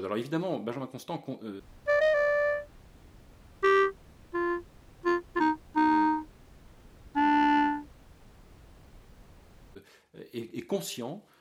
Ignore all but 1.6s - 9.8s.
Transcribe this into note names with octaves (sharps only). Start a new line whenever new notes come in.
D5
D#5
D5
G4
F4
F4
F4
D#4
D#4
D4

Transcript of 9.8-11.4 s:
est, conscient